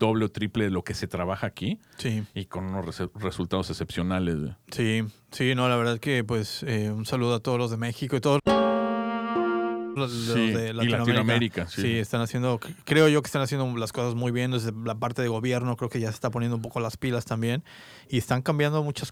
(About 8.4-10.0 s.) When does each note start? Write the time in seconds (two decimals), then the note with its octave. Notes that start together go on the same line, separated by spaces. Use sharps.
8.47 A3 A#3 G4 C#5 G#5
9.36 F4